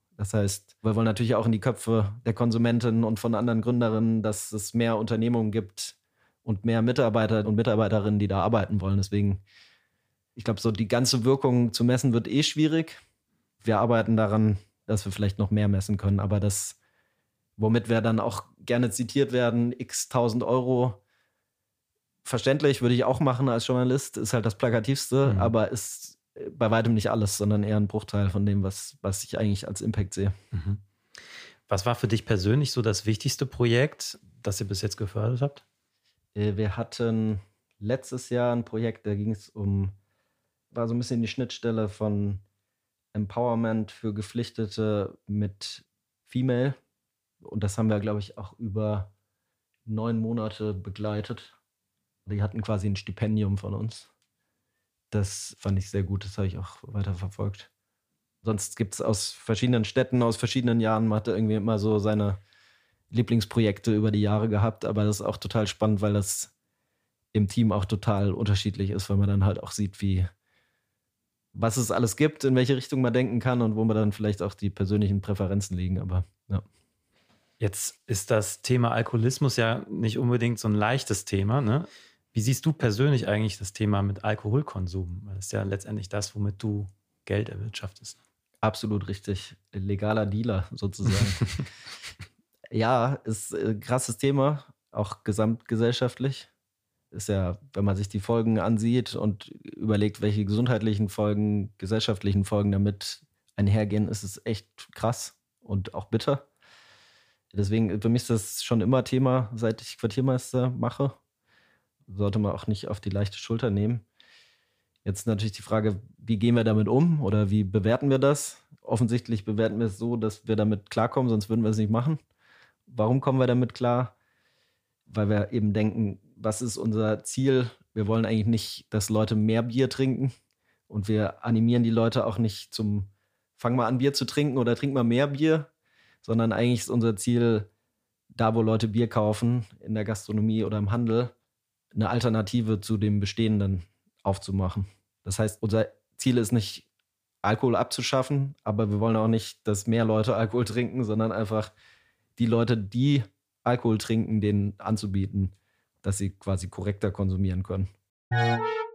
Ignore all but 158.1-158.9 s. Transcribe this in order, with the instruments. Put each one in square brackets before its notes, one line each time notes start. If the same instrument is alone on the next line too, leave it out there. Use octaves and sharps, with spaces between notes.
[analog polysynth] A#2 F#5 G#5 A#6
A4 A#4